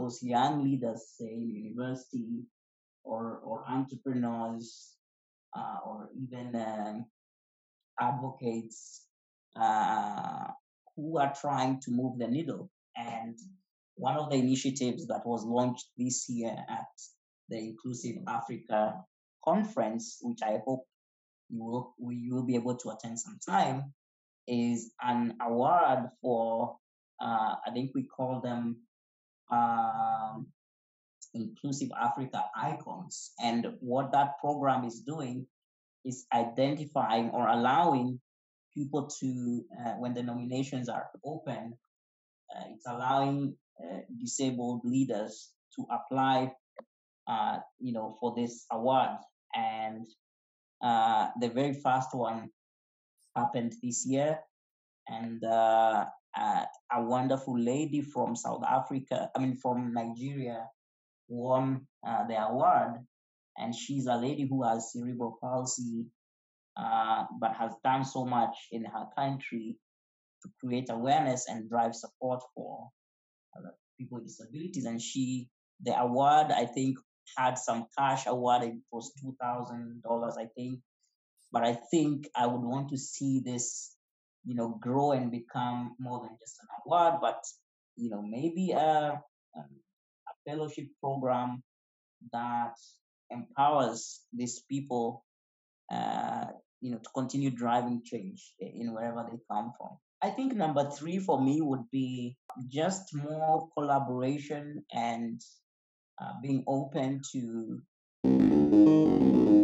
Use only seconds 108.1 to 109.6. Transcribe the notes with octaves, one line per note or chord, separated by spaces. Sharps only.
C2
G#1
D2
G#2
D#3
F#1
C2
B1
G#2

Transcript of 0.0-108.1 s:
those young leaders, say in university or or entrepreneurs uh, or even um, advocates uh, who are trying to move the needle? And one of the initiatives that was launched this year at the Inclusive Africa conference, which I hope you will you will be able to attend sometime, is an award for uh, I think we call them um, Inclusive Africa icons. And what that program is doing is identifying or allowing people to, uh, when the nominations are open, uh, it's allowing uh, disabled leaders to apply, uh, you know, for this award. And uh, the very first one happened this year, and uh, a wonderful lady from South Africa, I mean from Nigeria, won the award, and she's a lady who has cerebral palsy, uh, but has done so much in her country to create awareness and drive support for people with disabilities. And she, the award, I think, had some cash award. It was two thousand dollars, I think. But I think I would want to see this, you know, grow and become more than just an award, but you know, maybe a, um, a fellowship program that empowers these people, uh, you know, to continue driving change in wherever they come from. I think number three for me would be just more collaboration and uh, being open to